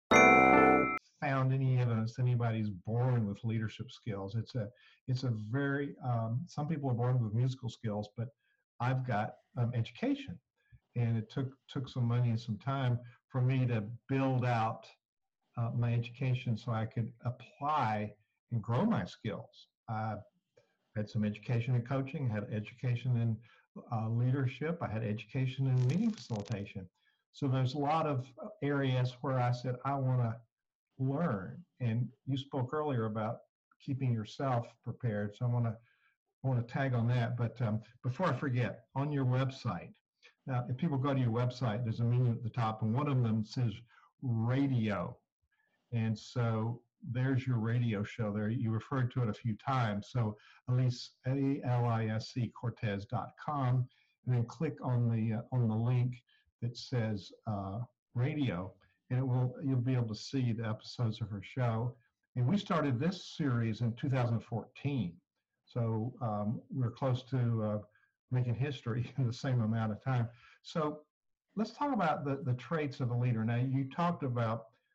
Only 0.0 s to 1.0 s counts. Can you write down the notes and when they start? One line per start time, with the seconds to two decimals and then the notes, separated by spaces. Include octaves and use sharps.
0.11 C2 A3 B3 D5 F#5 E6 C7 D7
0.53 D4 A4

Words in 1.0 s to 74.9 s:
found any evidence anybody's born with leadership skills. It's a, it's a very, um, some people are born with musical skills, but I've got um, education. And it took, took some money and some time for me to build out uh, my education so I could apply and grow my skills. I had some education in coaching, had education in uh, leadership, I had education and meeting facilitation. So there's a lot of areas where I said, I want to learn. And you spoke earlier about keeping yourself prepared. So I want to want to tag on that. But um, before I forget, on your website, now if people go to your website, there's a menu at the top, and one of them says radio. And so there's your radio show there. You referred to it a few times. So Alise, A-L-I-S-E, Cortez.com, and then click on the, uh, on the link that says uh, radio, and it will, you'll be able to see the episodes of her show. And we started this series in 2014. So um, we're close to uh, making history in the same amount of time. So let's talk about the, the traits of a leader. Now, you talked about